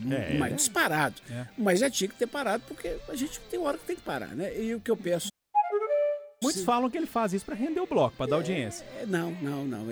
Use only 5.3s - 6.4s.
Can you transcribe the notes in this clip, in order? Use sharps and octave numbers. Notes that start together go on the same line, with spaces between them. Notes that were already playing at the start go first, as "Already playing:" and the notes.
G#5
F5
G#4
A4
D5